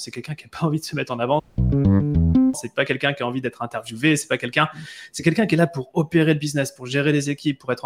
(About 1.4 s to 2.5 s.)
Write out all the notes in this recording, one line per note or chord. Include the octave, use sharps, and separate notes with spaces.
B1
C#3
G2
D3
E2
C4